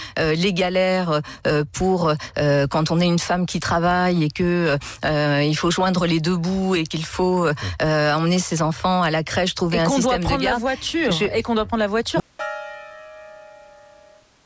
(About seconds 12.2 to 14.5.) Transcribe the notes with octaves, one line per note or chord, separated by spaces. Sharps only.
D5 D#5 G#5 E6 F6 A#6